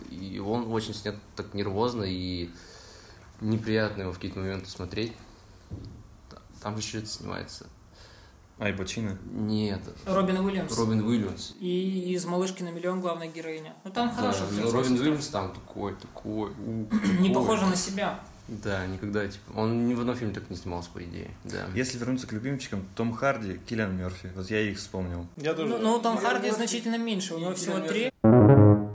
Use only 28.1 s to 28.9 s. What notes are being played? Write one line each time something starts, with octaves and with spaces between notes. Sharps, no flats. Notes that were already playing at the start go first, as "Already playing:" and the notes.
A2
B2
G#2
C#3
G#2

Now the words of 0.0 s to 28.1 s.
И он очень снят так нервозно и неприятно его в какие-то моменты смотреть. Та- Там же еще это снимается. Аль Пачино. Нет, Робин Уильямс. Робин Уильямс. И из «Малышки на миллион» главная героиня. Ну, там Да, хороший ну, Робин. Уильямс там такой, такой. у, Не такой. похоже на себя. Да, никогда, типа, он ни в одном фильме так не снимался, по идее, да. Если вернуться к любимчикам, Том Харди, Киллиан Мерфи. Вот я их вспомнил. Я тоже... Ну, ну, Том Харди значительно меньше, у него всего три.